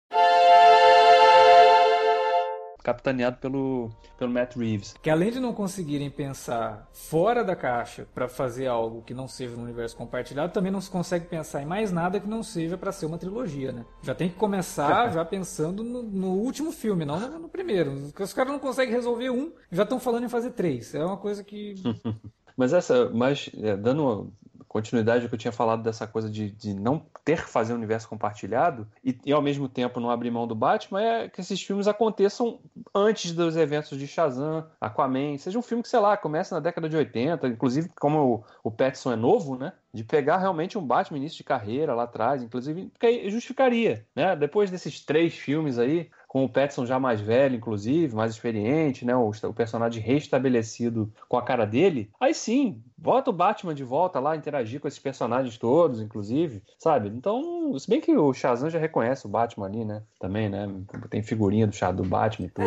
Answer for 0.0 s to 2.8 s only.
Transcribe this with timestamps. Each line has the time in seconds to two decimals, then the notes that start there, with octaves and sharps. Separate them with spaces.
0.15 A4 C5 F5 A5